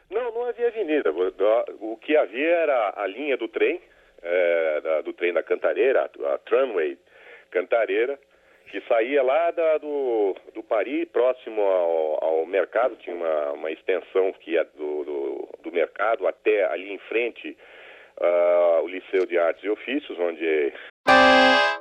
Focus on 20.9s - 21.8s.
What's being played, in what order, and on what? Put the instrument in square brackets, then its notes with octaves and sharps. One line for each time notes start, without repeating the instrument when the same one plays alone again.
[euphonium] C4 [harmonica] E4 G#4 C5 [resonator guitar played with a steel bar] D5 [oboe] G5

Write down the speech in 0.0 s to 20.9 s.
Não, não havia avenida. O que havia era a linha do trem, é, da, do trem da Cantareira, a, a tramway Cantareira, que saía lá da, do, do Paris, próximo ao, ao mercado, tinha uma, uma extensão que ia do, do, do mercado até ali em frente uh, o Liceu de Artes e Ofícios, onde